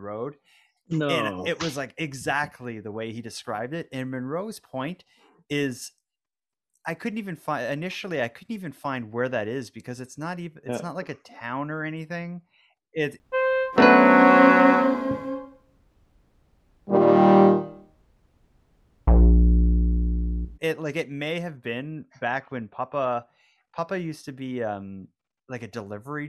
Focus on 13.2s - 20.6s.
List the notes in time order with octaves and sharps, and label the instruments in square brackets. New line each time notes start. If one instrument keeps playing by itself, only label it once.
[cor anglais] C5
[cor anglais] F#3 [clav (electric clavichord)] A3 D4 B4 [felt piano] B3 [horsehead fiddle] C#4 C5
[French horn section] A#2 D#3 G3
[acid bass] A#1